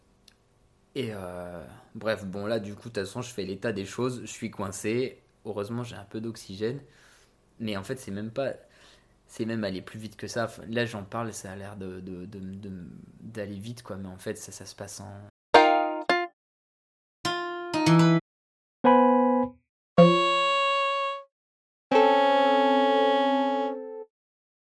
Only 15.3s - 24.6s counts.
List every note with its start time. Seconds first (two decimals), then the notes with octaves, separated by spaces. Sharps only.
15.54 D#4 F4 A#4 F5 G5
16.09 F4
17.25 F4
17.74 D#4
17.86 E3
17.99 B4
18.84 B3 B4 C5 G#5 B5
19.98 F3 C#5
21.92 C4 C#4 A4